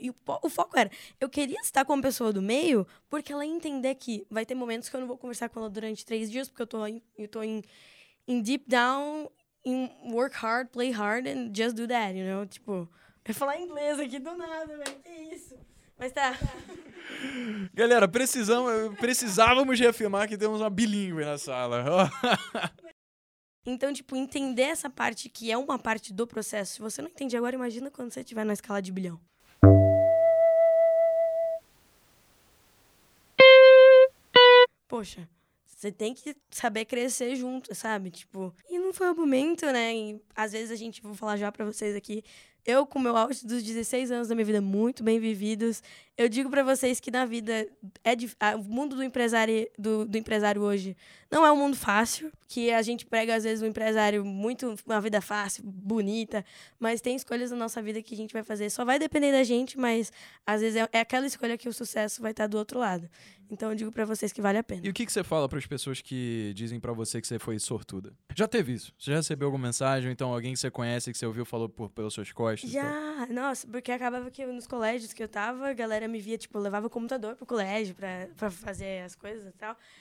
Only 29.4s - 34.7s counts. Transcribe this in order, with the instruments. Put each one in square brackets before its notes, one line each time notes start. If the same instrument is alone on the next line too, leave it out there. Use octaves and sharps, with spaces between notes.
[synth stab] G2 [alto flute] E5
[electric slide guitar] C5
B4